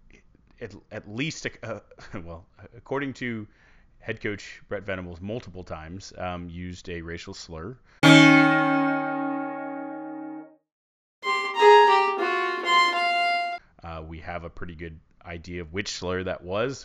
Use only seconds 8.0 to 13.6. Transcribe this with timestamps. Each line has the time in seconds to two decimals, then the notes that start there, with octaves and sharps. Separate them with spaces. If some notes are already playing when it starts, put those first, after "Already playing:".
8.03 D#3 C#4
11.24 G4 C6
11.56 G#4 A#5
11.89 G4
12.20 F4 F#4
12.62 F4 C6
12.95 F5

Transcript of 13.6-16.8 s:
Uh, we have a pretty good idea of which slur that was.